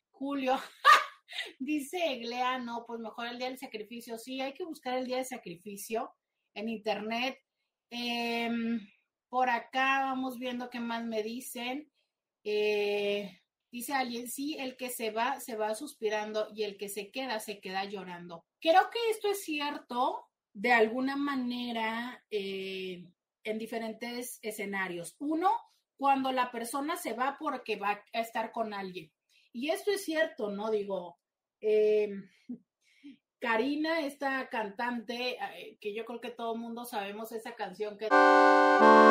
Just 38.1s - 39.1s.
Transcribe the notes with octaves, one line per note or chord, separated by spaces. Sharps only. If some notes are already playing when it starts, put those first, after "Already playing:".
Already playing: D4 G4 C5 F#5
A3 D4 F#4 C5